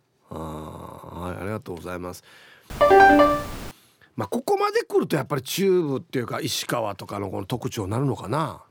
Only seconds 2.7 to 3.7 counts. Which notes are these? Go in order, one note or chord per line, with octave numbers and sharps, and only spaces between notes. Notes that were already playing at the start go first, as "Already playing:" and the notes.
D5
G4
G5
D4
D5